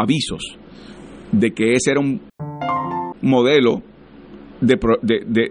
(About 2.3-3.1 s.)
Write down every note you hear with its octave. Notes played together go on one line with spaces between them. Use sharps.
D3
C4 F5
C6
A#5
F3
A5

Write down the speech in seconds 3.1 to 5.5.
modelo de,